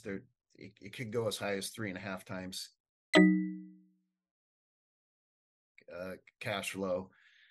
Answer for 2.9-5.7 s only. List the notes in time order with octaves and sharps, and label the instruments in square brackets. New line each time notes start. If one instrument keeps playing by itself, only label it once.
[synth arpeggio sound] F#3 D#4 B6